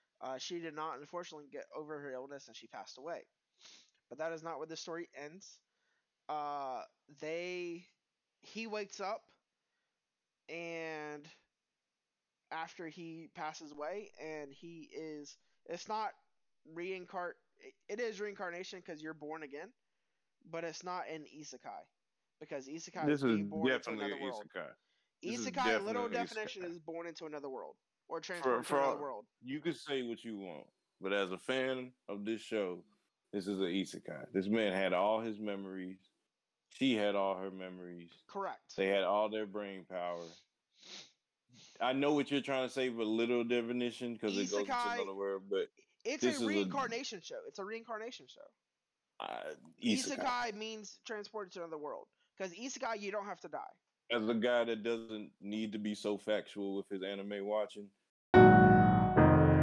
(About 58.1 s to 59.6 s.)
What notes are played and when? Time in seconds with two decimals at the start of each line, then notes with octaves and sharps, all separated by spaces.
58.34 A#1 G#2 D#3 F#3 F#4
59.16 F1 F2 D#3